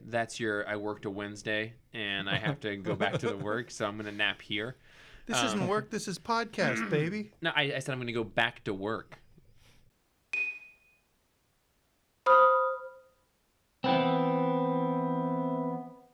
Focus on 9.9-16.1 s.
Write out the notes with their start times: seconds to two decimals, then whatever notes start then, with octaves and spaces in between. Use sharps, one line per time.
10.33 D#7
12.26 C5 B5 D#6 F6
13.84 E3 B3 C4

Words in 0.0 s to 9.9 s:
That's your I worked a Wednesday and I have to go back to the work, so I'm gonna nap here. This Um, isn't work. This is podcast, baby. No, I, I said I'm gonna go back to work.